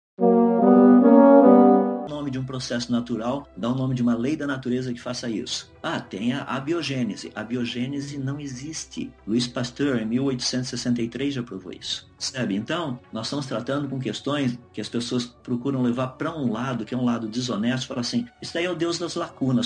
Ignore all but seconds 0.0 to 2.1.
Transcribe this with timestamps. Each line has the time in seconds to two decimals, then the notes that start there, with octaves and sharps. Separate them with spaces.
0.19 F#3 A#3
0.60 G3 B3
1.01 A#3 C#4
1.42 G3 B3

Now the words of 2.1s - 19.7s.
nome de um processo natural, dá o um nome de uma lei da natureza que faça isso. Ah, tem a, a biogênese. A biogênese não existe. Louis Pasteur, em 1863, já provou isso. Sabe? Então, nós estamos tratando com questões que as pessoas procuram levar para um lado, que é um lado desonesto, fala assim, isso daí é o Deus das lacunas,